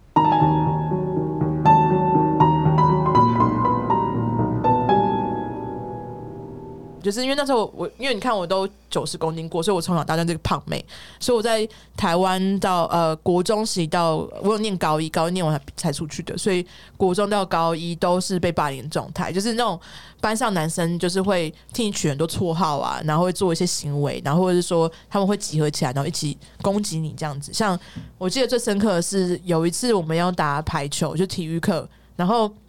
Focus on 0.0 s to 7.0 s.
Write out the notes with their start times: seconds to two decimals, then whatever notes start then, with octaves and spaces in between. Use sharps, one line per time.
0.16 D#3 A#5
0.24 A5
0.32 G#5
0.40 D#2 A5
0.67 D#2
0.91 F#3
1.16 D#3
1.41 D#2
1.65 D#2 A5
1.90 F#3
2.15 D#3
2.40 D#2 A#5
2.65 D#2
2.78 B5
2.90 F#3
3.06 C6
3.15 A#2 B5
3.35 B5
3.40 B1 C6
3.64 B3 B5
3.89 G3 A#5
4.15 A#2
4.39 B1
4.64 B3 A5
4.89 G3 G#5